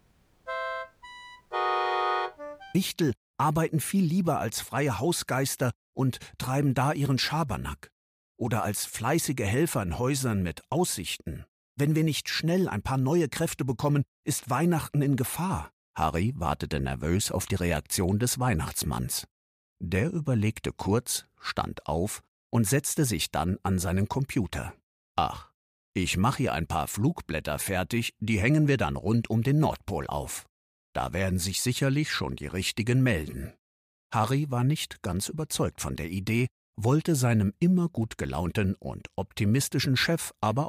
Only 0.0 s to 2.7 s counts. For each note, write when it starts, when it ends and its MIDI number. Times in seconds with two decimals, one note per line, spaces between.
0.48 0.82 72
0.48 0.82 76
1.03 1.35 83
1.52 2.25 66
1.52 2.25 68
1.52 2.25 70
1.52 2.25 71
1.52 2.25 75
2.39 2.52 62
2.60 2.72 79